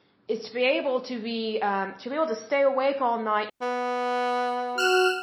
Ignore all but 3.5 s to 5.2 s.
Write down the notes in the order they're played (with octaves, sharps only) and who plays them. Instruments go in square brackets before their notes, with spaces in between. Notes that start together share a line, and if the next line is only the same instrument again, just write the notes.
[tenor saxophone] B3
[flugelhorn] F#4 [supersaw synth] F6 F#6 E7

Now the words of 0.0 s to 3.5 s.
is to be able to be um, to be able to stay awake all night